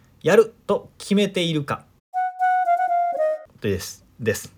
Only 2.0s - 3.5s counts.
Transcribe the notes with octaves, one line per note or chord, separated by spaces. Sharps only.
F#5
F#5
F5
F#5
F5
C#5
D#5